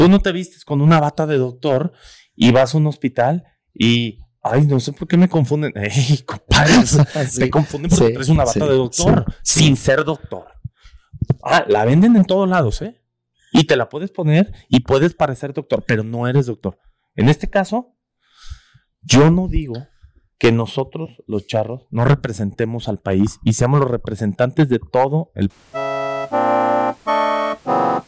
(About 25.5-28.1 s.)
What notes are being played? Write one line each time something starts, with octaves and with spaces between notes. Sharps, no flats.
C#3 E5
A#2 C4 D4
A3 D4 A4 D#5 C#6
A#2 C#3 E3 F#3 B3 C4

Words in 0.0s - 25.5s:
tú no te vistes con una bata de doctor y vas a un hospital y ay, no sé por qué me confunden. Ey, compadre, Sí. te confunden porque Sí, traes una bata de doctor sin ser doctor. Ah, la venden en todos lados, ¿eh? Y te la puedes poner y puedes parecer doctor, pero no eres doctor. En este caso, yo no digo que nosotros, los charros, no representemos al país y seamos los representantes de todo el